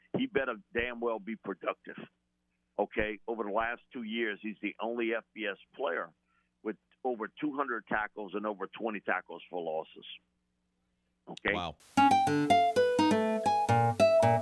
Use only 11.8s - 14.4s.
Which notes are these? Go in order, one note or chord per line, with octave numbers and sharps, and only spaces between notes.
C#4
G5
D3
F5
B4
D#4
A3
G#5
A#2
E5
A#2